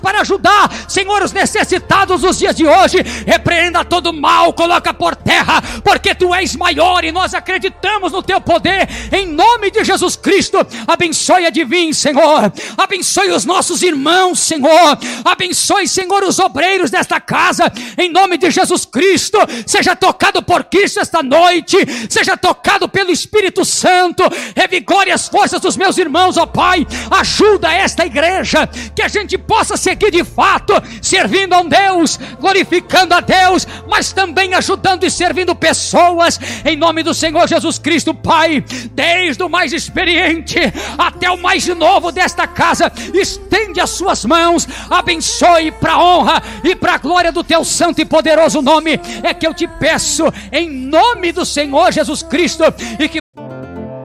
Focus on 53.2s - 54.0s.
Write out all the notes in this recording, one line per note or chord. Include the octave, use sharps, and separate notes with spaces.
C3 A3 D4
C4 F4
F2
C4 F4
C3 A3 D4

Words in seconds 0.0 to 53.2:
para ajudar, Senhor, os necessitados dos dias de hoje repreenda todo mal, coloca por terra, porque tu és maior e nós acreditamos no teu poder, em nome de Jesus Cristo. Abençoe a divina, Senhor, abençoe os nossos irmãos, Senhor, abençoe, Senhor, os obreiros desta casa, em nome de Jesus Cristo. Seja tocado por Cristo esta noite, seja tocado pelo Espírito Santo, revigore as forças dos meus irmãos, ó Pai, ajuda esta igreja, que a gente possa seguir de fato, servindo a um Deus, glorificando glorificando a Deus, mas também ajudando e servindo pessoas, em nome do Senhor Jesus Cristo, Pai, desde o mais experiente até o mais novo desta casa, estende as suas mãos, abençoe para a honra e para a glória do teu santo e poderoso nome, é que eu te peço, em nome do Senhor Jesus Cristo, e que